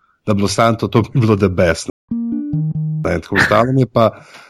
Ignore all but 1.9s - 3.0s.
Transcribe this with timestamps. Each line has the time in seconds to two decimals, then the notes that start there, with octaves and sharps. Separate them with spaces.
2.11 A#3
2.32 D4
2.53 D#3
2.75 D#3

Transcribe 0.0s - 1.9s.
da bi sam to, to bi bilo best.